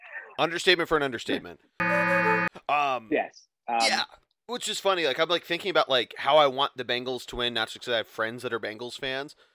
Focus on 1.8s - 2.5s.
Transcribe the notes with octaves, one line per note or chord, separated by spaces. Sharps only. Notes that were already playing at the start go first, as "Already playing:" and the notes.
Already playing: A2 F3 G#3 B3
D5
C#5
A4